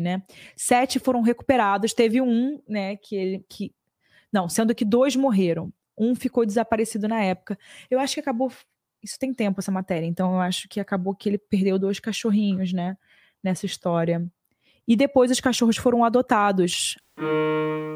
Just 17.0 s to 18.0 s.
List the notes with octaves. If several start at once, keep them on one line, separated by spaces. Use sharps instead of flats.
D#3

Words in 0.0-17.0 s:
né? Sete foram recuperados, teve um, né, que ele que não, sendo que dois morreram. Um ficou desaparecido na época. Eu acho que acabou. Isso tem tempo, essa matéria. Então eu acho que acabou que ele perdeu dois cachorrinhos, né? Nessa história. E depois os cachorros foram adotados.